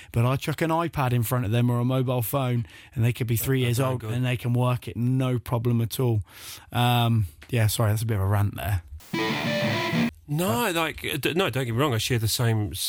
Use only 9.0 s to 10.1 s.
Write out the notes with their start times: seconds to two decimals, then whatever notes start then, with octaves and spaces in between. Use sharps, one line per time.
9.14 E4 A4
9.29 D3 A3
9.44 C#2 D5
9.61 C#2 A2
9.73 E4 F4
9.92 E3 A#3